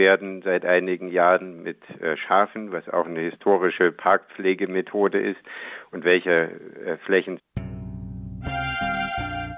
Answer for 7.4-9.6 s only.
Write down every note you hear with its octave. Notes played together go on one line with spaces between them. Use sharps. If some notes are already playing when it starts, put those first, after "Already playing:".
A#1 F#2 C3
C#2 C3 F5 G5
D1 G3 C4
A#1 F2 D4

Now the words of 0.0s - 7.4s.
werden seit einigen Jahren mit äh, Schafen, was auch eine historische Parkpflegemethode ist und welche äh, Flächen